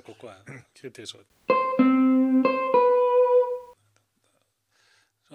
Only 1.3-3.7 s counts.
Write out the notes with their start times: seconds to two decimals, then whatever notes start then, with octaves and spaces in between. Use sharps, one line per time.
1.50 C5
1.79 C4
2.45 C5
2.74 B4